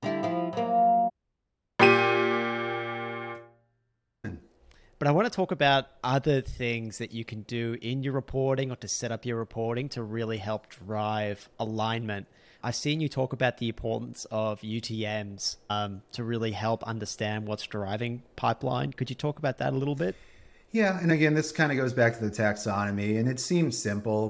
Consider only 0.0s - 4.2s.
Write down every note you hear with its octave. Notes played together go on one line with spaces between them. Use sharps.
D3 G3 E4
F3 E4
F#3 A#3
A#2 G4 D#7